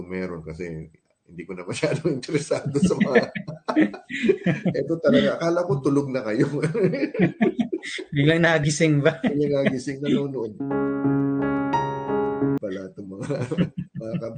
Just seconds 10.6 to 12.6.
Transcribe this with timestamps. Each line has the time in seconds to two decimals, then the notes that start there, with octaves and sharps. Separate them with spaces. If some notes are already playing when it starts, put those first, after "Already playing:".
Already playing: C#3
10.70 G#3 C#4
11.04 C#3
11.39 G#3 C#4
11.73 C#3 A#5
12.08 G#3 C#4
12.41 C#3